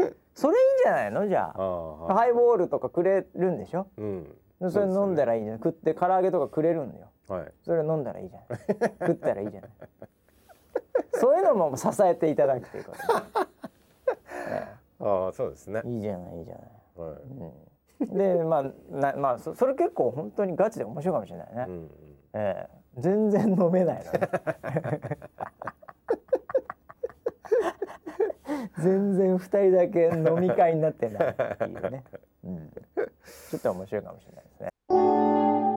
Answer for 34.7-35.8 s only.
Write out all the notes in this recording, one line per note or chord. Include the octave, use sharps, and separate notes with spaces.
A2 D4 F#4 G#4 G5